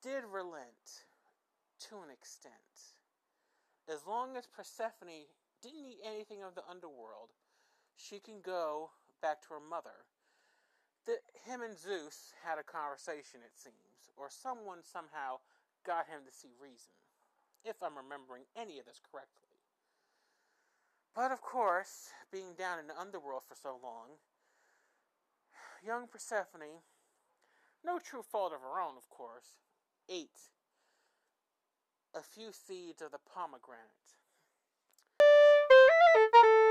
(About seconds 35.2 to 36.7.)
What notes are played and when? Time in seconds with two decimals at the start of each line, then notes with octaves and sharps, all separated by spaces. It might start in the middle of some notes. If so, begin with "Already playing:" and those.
Already playing: D5
35.70 C5
35.89 E5
36.01 F5
36.07 E5
36.16 A4
36.34 A#4
36.43 A4